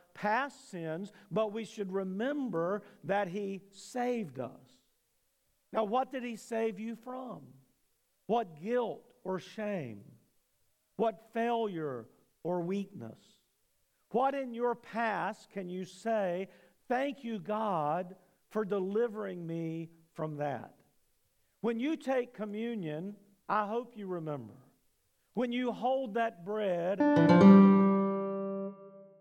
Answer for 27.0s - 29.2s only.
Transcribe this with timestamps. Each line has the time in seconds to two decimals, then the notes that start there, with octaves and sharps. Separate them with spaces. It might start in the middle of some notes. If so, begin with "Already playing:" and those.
Already playing: D4
27.16 E3
27.29 F3
27.41 G3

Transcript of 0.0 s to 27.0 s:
past sins, but we should remember that He saved us. Now, what did He save you from? What guilt or shame? What failure or weakness? What in your past can you say Thank you, God, for delivering me from that. When you take communion, I hope you remember. When you hold that bread